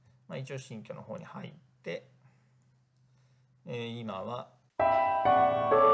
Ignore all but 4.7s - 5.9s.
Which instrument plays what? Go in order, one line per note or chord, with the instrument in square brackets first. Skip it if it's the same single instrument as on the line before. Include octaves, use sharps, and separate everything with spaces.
[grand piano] E5 G5 [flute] B5
[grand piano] D5 F#5 [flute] C#6
[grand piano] A4 C#5 [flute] D6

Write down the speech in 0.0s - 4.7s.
まあ、一応新居の方に入って、えー今は